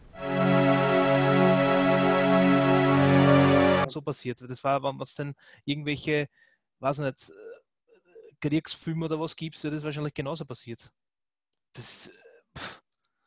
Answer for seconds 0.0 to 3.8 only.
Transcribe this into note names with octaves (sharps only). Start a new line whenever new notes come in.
C#3 F#3 C#4 E5
E5
F#2 C#3 F#3 C#4 D5